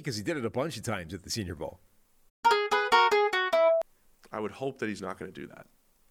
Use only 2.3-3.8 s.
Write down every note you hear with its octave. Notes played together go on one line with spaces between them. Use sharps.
A#4
G#4
G#4 B4
F#4 A#4
G#4
F#4
E4